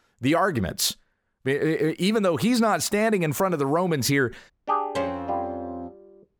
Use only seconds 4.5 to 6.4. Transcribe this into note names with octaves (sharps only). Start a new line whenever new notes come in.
D4 G4 G#4
F2 C4 C#4
G3 F4